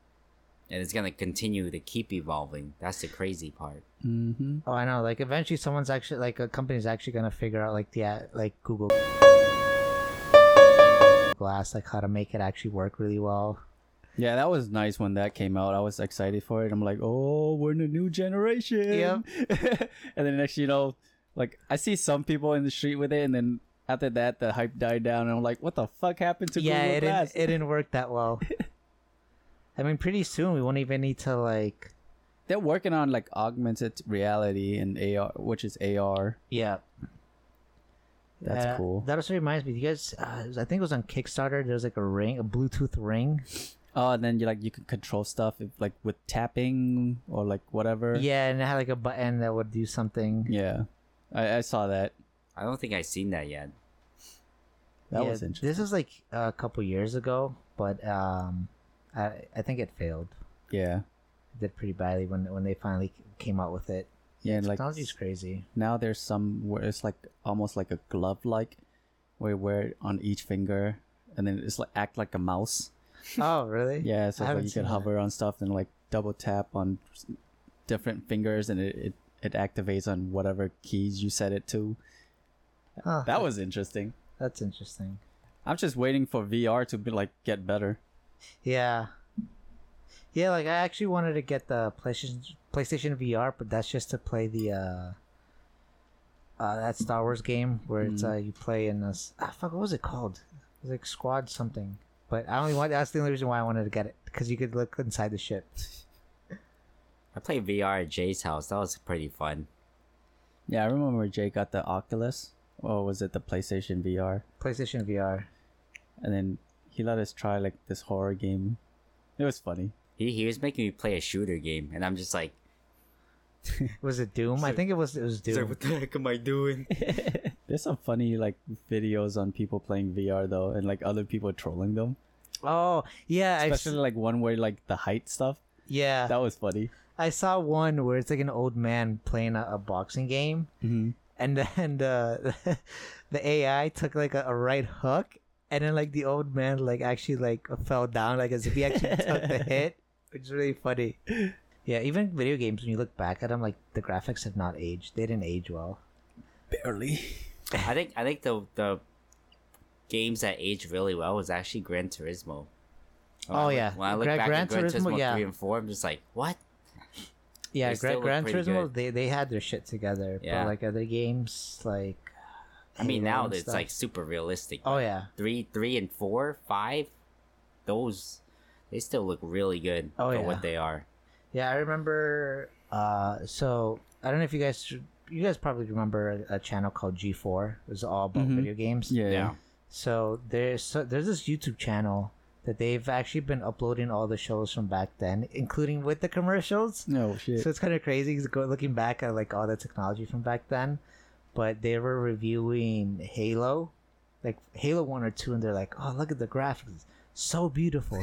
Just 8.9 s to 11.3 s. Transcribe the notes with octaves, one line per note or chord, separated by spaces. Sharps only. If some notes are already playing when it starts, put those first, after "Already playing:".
Already playing: C#5
C#5
D5
C#5
D5
C#5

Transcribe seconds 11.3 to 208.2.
Glass, like how to make it actually work really well. Yeah, that was nice when that came out. I was excited for it. I'm like, oh, we're in a new generation. Yep. and then next, you know, like I see some people in the street with it, and then after that, the hype died down, and I'm like, what the fuck happened to yeah, Google it Glass? didn't, it didn't work that well. I mean, pretty soon we won't even need to like. They're working on like augmented reality and AR, which is AR. Yeah. That's Uh, cool. That also reminds me. You guys, uh, I think it was on Kickstarter. There's like a ring, a Bluetooth ring. Oh, and then you like you can control stuff if, like with tapping or like whatever. Yeah, and it had like a button that would do something. Yeah, I, I saw that. I don't think I've seen that yet. That Yeah, was interesting. This is like a couple years ago, but um, I I think it failed. yeah, It did pretty badly when when they finally came out with it. yeah, and like Technology's crazy. now there's some where it's like almost like a glove like where you wear it on each finger and then it's like act like a mouse oh, really? yeah so like you can that. hover on stuff and like double tap on different fingers and it, it it activates on whatever keys you set it to Oh, that was interesting that's interesting. i'm just waiting for vr to be like get better Yeah. Yeah, like I actually wanted to get the PlayStation PlayStation VR, but that's just to play the uh uh that Star Wars game where it's uh you play in this ah, fuck what was it called? It was like Squad something. But I only want that's the only reason why I wanted to get it because you could look inside the ship. I played VR at Jay's house. That was pretty fun. yeah i remember jay got the oculus or was it the playstation vr PlayStation VR. and then he let us try like this horror game it was funny He he was making me play a shooter game, and I'm just like, Was it Doom? I think it was. It was He's like, Doom. what the heck am I doing? There's some funny like videos on people playing VR though, and like other people trolling them. Oh yeah, I Especially like one where like the height stuff. yeah. That was funny. I saw one where it's like an old man playing a, a boxing game, Mm-hmm. and then uh, the AI took like a, a right hook, and then like the old man like actually like fell down like as if he actually took the hit, which is really funny. Yeah, even video games when you look back at them, like the graphics have not aged. They didn't age well. Barely. I think I think the the games that aged really well was actually Gran Turismo. When Oh, I yeah. when I look Gra- back Gran at Gran Turismo, Turismo, yeah. three and four, I'm just like, what? Yeah, They still Gran, look Gran pretty Turismo good. they they had their shit together, Yeah. but like other games like. I mean, now and it's stuff. like super realistic. Oh yeah, three, three and four, five, those they still look really good Oh, for yeah. what they are. Yeah, I remember. Uh, so I don't know if you guys, you guys probably remember a, a channel called G4. It was all about Mhm. video games. Yeah. Yeah. So there's so there's this YouTube channel that they've actually been uploading all the shows from back then, including with the commercials. No shit. So it's kind of crazy 'cause go looking back at like all the technology from back then. But they were reviewing Halo, like Halo one or two, and they're like, "Oh, look at the graphics, so beautiful,